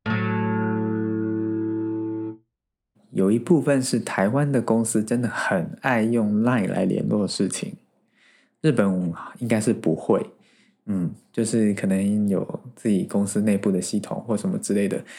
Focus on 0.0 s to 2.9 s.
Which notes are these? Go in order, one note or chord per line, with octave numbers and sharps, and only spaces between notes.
A2 F#3